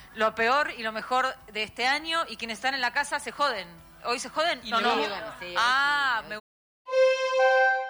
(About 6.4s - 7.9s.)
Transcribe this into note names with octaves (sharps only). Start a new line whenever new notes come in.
C5
G5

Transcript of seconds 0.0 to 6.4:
lo peor y lo mejor de este año y quienes están en la casa se joden. ¿Hoy se joden? Y no, no. Sí, ah, sí, me sí.